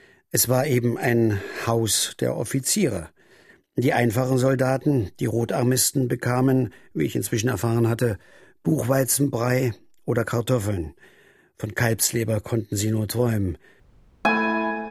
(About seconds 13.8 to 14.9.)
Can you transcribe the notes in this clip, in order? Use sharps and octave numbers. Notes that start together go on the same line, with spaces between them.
A3 E4 G#5